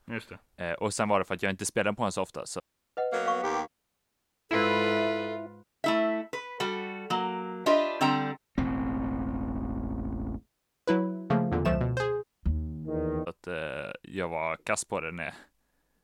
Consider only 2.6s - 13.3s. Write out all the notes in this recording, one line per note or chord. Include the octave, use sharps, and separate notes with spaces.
B4 D#5 F#5
F#3 A#3 B3
F5 C#6
D#2 B3 G4
G#2 E4 F4 A4 B4
A3 E4 E5
B4
G3 F#4 A4
F#3 A#3
D4 F4 G4 B4 D#5 E5
D3 G3 C4 G5 A#5
E1 A1 C4
F#3 E4 B4
C#3 F3 A3 A#3
E2 A#2 D3
C#2 F3 A3 E7
B2
G#4 C5
D#2
E2 D#3